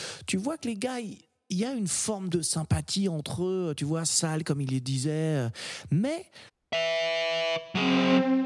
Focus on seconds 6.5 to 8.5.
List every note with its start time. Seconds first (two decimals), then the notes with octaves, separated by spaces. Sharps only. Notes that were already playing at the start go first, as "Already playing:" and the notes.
6.73 B4 E5
7.75 F#3 C4 G#4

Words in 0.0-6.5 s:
tu vois que les gars, il y a une forme de sympathie entre eux, tu vois, sale comme il le disait, euh, mais